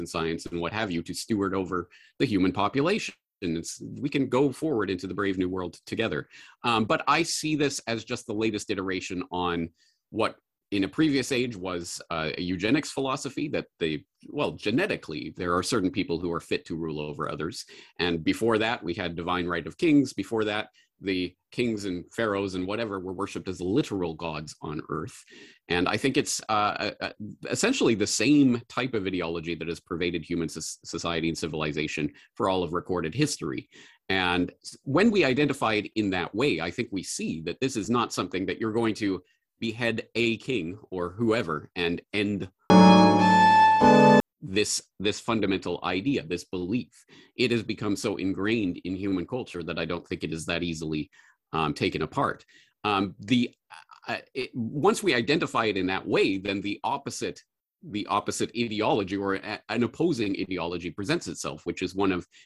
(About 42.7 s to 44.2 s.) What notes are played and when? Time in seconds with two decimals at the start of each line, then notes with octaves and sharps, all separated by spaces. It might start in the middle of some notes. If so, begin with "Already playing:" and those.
Already playing: G#2 F#3 A3 D4 G#5
43.20 A5
43.81 D3 G#3 B3 D4 A5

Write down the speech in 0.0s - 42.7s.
and science and what have you to steward over the human population. And it's, we can go forward into the brave new world together. Um, but i see this as just the latest iteration on what in a previous age was uh, a eugenics philosophy that they well genetically there are certain people who are fit to rule over others. And before that we had divine right of kings. Before that the kings and pharaohs and whatever were worshipped as literal gods on earth. And i think it's uh, uh, essentially the same type of ideology that has pervaded human society and civilization for all of recorded history. And when we identify it in that way i think we see that this is not something that you're going to behead a king or whoever and end